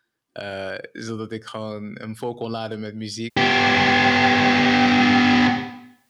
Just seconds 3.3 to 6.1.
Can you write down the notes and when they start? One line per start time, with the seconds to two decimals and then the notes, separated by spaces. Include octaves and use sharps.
3.37 B3 G4